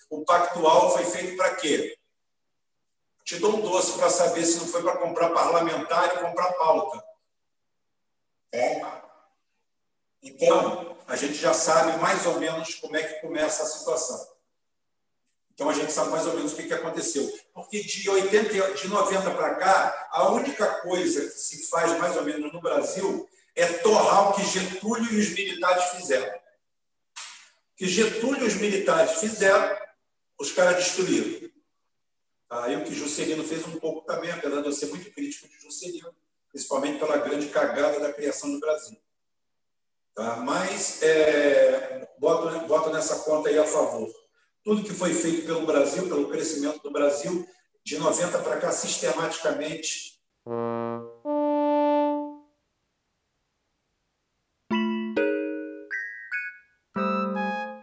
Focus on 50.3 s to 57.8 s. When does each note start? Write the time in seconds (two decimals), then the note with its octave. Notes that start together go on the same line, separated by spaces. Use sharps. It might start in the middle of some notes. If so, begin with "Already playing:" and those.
50.47 A#2
51.27 D4
54.71 A3 F4 B5 B6 E7 F#7
55.16 D#4 G#4 A#4 C#5 F#6 D#7
55.91 G6 G#6 A#6 B6
56.32 F#6 G#6 C#7 D#7
56.96 G3 A3 C5 D#6 E6
57.36 G#5